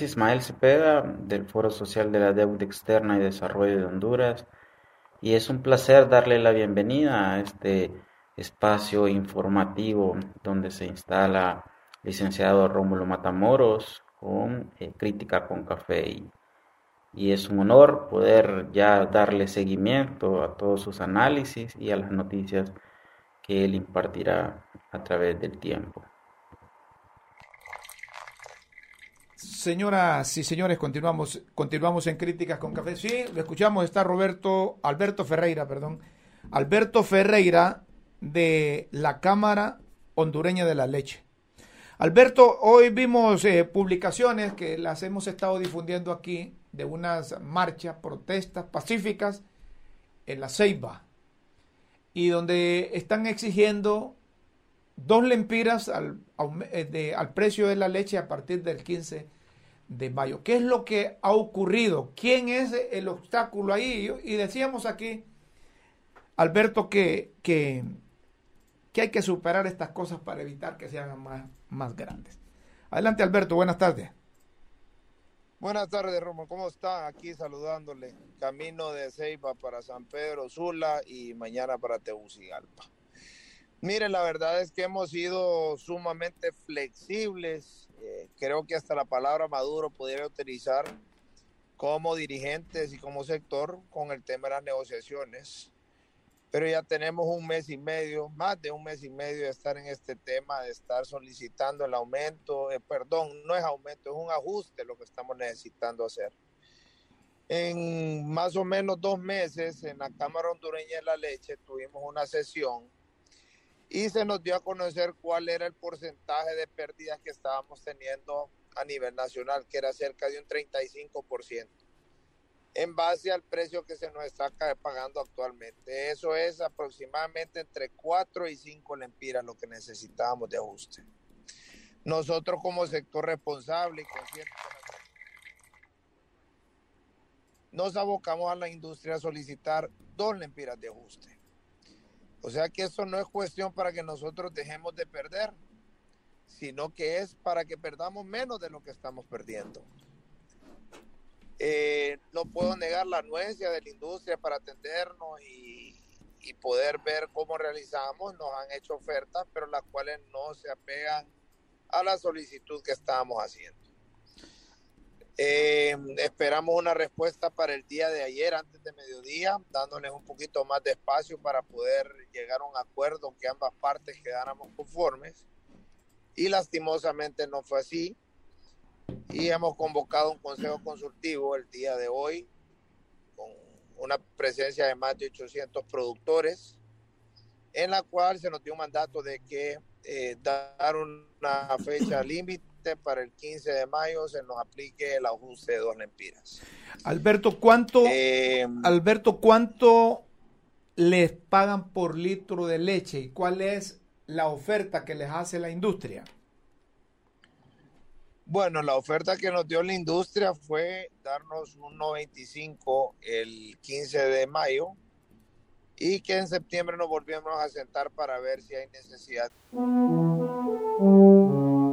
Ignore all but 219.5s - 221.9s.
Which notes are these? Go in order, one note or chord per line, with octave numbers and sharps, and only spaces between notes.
B3
E3
B3
A4
G3
C#3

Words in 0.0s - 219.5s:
Ismael Cepeda del Foro Social de la Deuda Externa y Desarrollo de Honduras y es un placer darle la bienvenida a este espacio informativo donde se instala licenciado Rómulo Matamoros con eh, Crítica con Café y, y es un honor poder ya darle seguimiento a todos sus análisis y a las noticias que él impartirá a través del tiempo. Señoras y señores, continuamos, continuamos en Críticas con Café. Sí, lo escuchamos, está Roberto, Alberto Ferreira, perdón. Alberto Ferreira de la Cámara Hondureña de la Leche. Alberto, hoy vimos eh, publicaciones que las hemos estado difundiendo aquí de unas marchas, protestas pacíficas en la Ceiba y donde están exigiendo dos lempiras al, eh, al precio de la leche a partir del 15 de mayo. ¿Qué es lo que ha ocurrido? ¿Quién es el obstáculo ahí? Y decíamos aquí, Alberto, que, que, hay que superar estas cosas para evitar que sean más, más grandes. Adelante, Alberto, buenas tardes. Buenas tardes, Romo. ¿Cómo está? Aquí saludándole. Camino de Ceiba para San Pedro Sula y mañana para Tegucigalpa. Mire, la verdad es que hemos sido sumamente flexibles. Eh, creo que hasta la palabra Maduro pudiera utilizar como dirigentes y como sector con el tema de las negociaciones. Pero ya tenemos un mes y medio, más de un mes y medio de estar en este tema, de estar solicitando el aumento, eh, perdón, no es aumento, es un ajuste lo que estamos necesitando hacer. En más o menos dos meses en la Cámara Hondureña de la Leche tuvimos una sesión y se nos dio a conocer cuál era el porcentaje de pérdidas que estábamos teniendo a nivel nacional, que era cerca de un 35%, en base al precio que se nos está pagando actualmente. Eso es aproximadamente entre 4 y 5 lempiras lo que necesitábamos de ajuste. Nosotros como sector responsable y consciente nos abocamos a la industria a solicitar dos lempiras de ajuste o sea que eso no es cuestión para que nosotros dejemos de perder, sino que es para que perdamos menos de lo que estamos perdiendo. Eh, no puedo negar la anuencia de la industria para atendernos y, poder ver cómo realizamos. Nos han hecho ofertas, pero las cuales no se apegan a la solicitud que estábamos haciendo. Eh, esperamos una respuesta para el día de ayer, antes de mediodía, dándoles un poquito más de espacio para poder llegar a un acuerdo que ambas partes quedáramos conformes. Y lastimosamente no fue así. Y hemos convocado un consejo consultivo el día de hoy con una presencia de más de 800 productores, en la cual se nos dio un mandato de que eh, dar una fecha límite para el 15 de mayo se nos aplique el ajuste de dos lempiras. Alberto, ¿cuánto, eh, Alberto, ¿cuánto les pagan por litro de leche y cuál es la oferta que les hace la industria? Bueno, la oferta que nos dio la industria fue darnos un 95 el 15 de mayo y que en septiembre nos volvemos a sentar para ver si hay necesidad